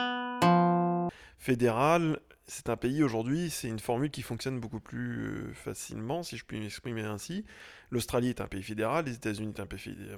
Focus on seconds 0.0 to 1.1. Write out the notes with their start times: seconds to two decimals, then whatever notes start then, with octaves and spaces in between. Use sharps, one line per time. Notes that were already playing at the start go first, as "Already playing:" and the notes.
Already playing: B3
0.42 F3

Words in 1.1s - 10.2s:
fédéral, c'est un pays aujourd'hui, c'est une formule qui fonctionne beaucoup plus euh, facilement, si je puis m'exprimer ainsi. L'Australie est un pays fédéral, les États-Unis est un pays fédéral.